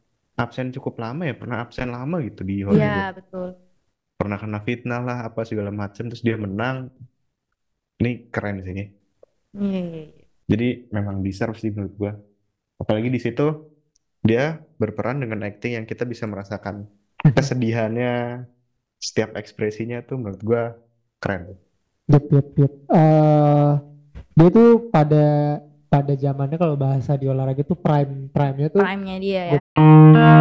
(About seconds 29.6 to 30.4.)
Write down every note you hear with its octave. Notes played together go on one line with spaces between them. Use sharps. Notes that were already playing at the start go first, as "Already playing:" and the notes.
D#3
A#3